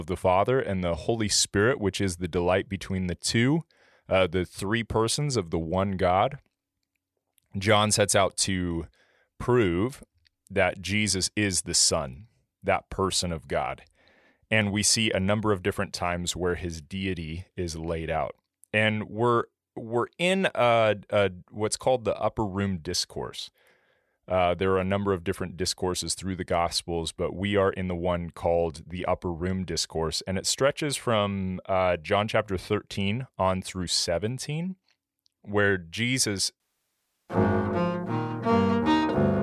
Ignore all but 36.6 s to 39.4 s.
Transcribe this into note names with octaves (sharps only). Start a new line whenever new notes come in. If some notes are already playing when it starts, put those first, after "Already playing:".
G#1 F#2
F3
A#2 D#3
G2 A#3
D#2 D#4
G1 D2